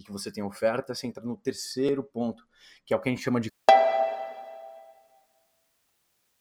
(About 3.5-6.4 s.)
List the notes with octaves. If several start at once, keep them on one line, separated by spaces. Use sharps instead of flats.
E5 G5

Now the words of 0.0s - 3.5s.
que você tem a oferta, você entra no terceiro ponto, que é o que a gente chama de